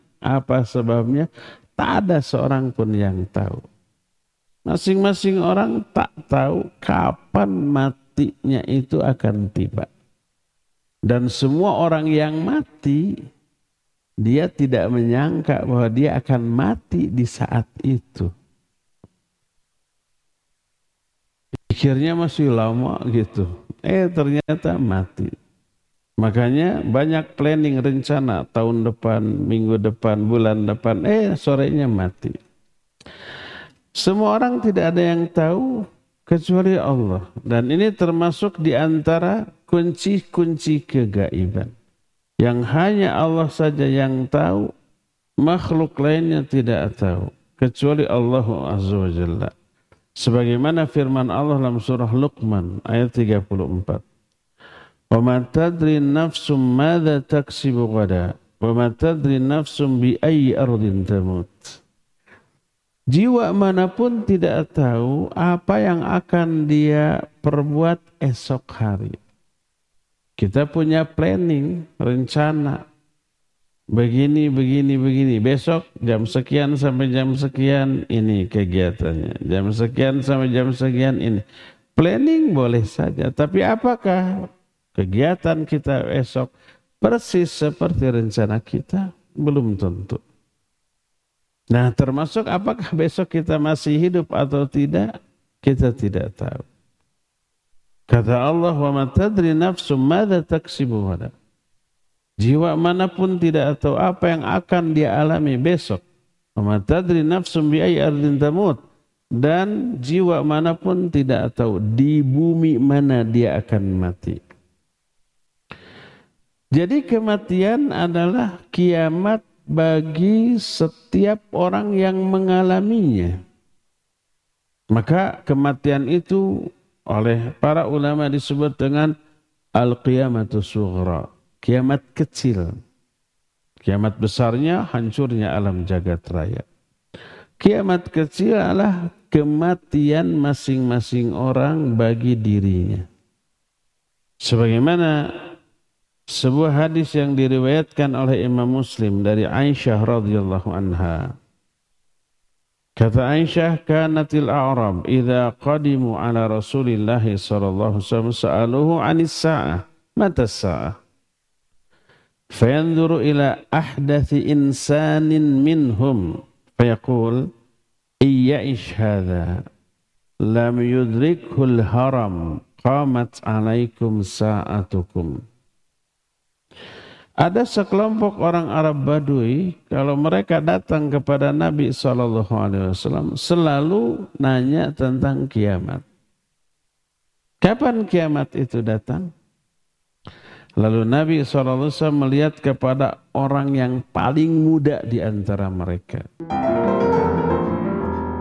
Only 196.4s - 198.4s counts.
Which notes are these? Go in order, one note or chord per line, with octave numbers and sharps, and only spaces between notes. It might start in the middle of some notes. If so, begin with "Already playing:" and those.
Already playing: E3
C2 G5
A#2 E5
A#4
G3 C5
F1 A#4
A4
E2
A4
E3 A#4
A#1 C5
A2
G3
E1